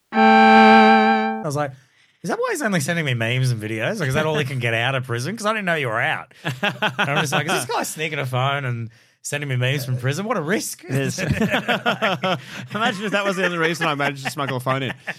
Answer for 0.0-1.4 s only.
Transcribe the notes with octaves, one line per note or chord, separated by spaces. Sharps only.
A3 G5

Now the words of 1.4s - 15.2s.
I was like. Is that why he's only sending me memes and videos? Like, is that all he can get out of prison? Because I didn't know you were out. And I'm just like, is this guy sneaking a phone and sending me memes from prison? What a risk! Imagine if that was the only reason I managed to smuggle a phone in,